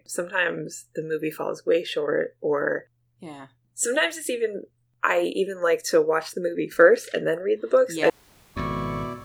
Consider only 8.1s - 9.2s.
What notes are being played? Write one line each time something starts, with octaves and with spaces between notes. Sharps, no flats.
G#1 F2 B2 E4 D5 C#6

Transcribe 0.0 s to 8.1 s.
Sometimes the movie falls way short, or Yeah. sometimes it's even, I even like to watch the movie first and then read the books, Yes.